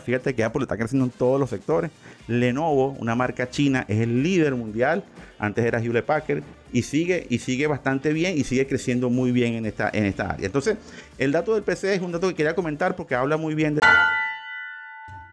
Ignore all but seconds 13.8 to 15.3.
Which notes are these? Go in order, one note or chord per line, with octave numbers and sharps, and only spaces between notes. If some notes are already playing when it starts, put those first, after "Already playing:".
A5 F6 F#6 B6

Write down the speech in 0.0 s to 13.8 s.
Fíjate que Apple está creciendo en todos los sectores. Lenovo, una marca china, es el líder mundial. Antes era Hewlett Packard y sigue y sigue bastante bien y sigue creciendo muy bien en esta, en esta área. Entonces, el dato del PC es un dato que quería comentar porque habla muy bien de